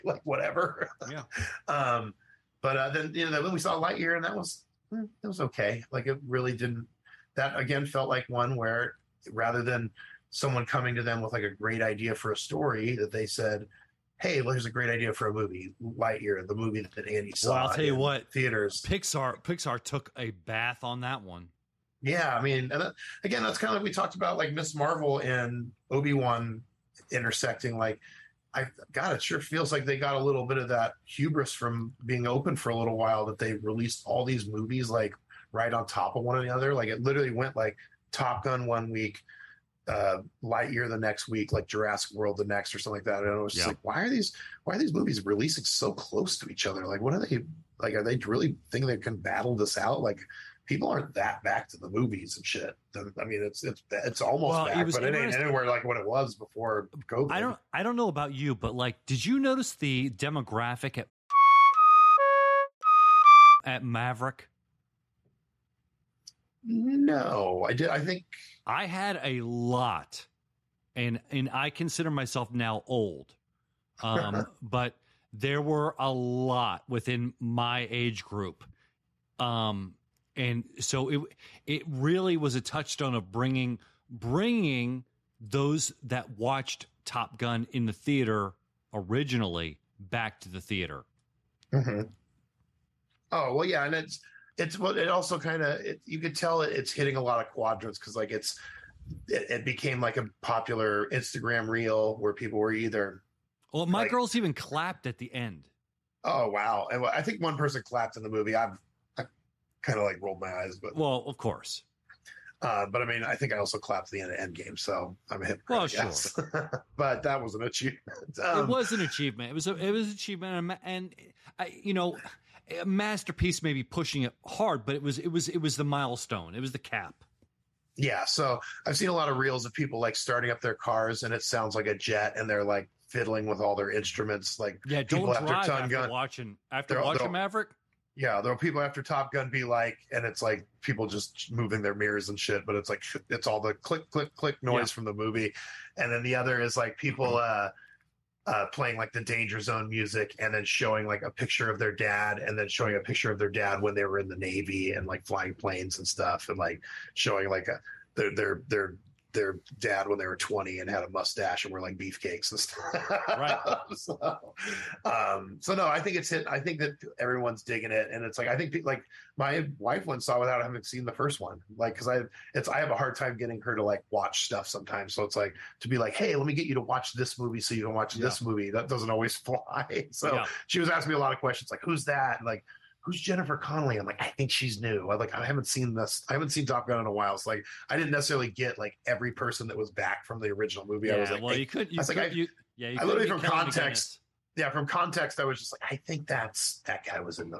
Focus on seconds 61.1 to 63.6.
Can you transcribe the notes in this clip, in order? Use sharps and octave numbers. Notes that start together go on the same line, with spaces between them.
C#6
D#6
C#5
D#6
D6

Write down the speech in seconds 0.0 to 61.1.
Like whatever. Yeah. um, but uh, then you know then we saw Lightyear and that was hmm, that was okay. Like it really didn't. That again felt like one where rather than someone coming to them with like a great idea for a story that they said hey, well, here's a great idea for a movie, Lightyear, the movie that Andy saw. Well, I'll tell you what. theaters. Pixar Pixar took a bath on that one. Yeah, I mean, and that, again, that's kind of like we talked about, like Miss Marvel and Obi Wan intersecting. Like, I God, it sure feels like they got a little bit of that hubris from being open for a little while that they released all these movies like right on top of one another. Like, it literally went like Top Gun one week, uh Lightyear the next week, like Jurassic World the next, or something like that. And I was just Yeah. like, why are these why are these movies releasing so close to each other? Like, what are they like? Are they really thinking they can battle this out? Like, people aren't that back to the movies and shit. I mean, it's it's it's almost Well, back, was but it ain't anywhere like what it was before COVID. I don't I don't know about you, but like, did you notice the demographic at,